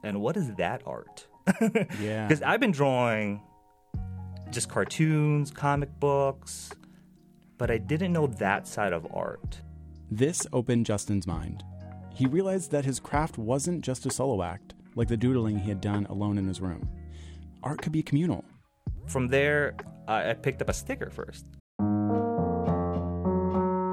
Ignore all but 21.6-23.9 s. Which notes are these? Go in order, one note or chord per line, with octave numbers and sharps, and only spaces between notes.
G#2
A#3
F2
F2
F2
F#3
F#3